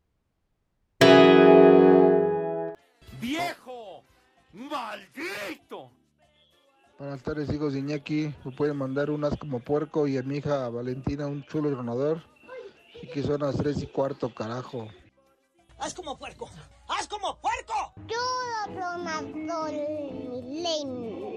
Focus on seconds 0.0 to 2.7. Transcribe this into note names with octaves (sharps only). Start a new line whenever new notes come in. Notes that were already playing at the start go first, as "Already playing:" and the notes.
F#2 E3 G#4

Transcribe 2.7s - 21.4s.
¡Viejo! ¡Maldito! Buenas tardes, hijos de Iñaki. Me pueden mandar unas como puerco y a mi hija Valentina un chulo tronador. Y que son las tres y cuarto, carajo. ¡Haz como puerco! ¡Haz como puerco! Yo lo